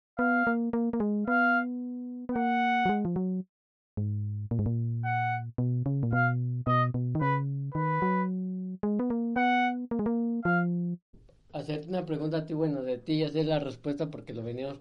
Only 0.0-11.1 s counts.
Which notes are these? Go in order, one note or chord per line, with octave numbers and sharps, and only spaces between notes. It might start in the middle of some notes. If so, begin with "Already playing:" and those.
B3 F5
A#3
A#3
A#3
G#3
B3 F5
B3
A#3 F#5
F#3
G#3
F3
F#3
G#2
A#2
G#2
A#2
F#5
B2
C#3
A#2
B2 F5
B2 D#5
B2
D#3
C#3 B4
D#3 B4
F#3
G#3
B3
A#3
B3 F#5
A#3
G#3
A#3
F3 F5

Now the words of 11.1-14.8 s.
hacerte una pregunta a ti, bueno, de ti y hacer la respuesta porque lo veníamos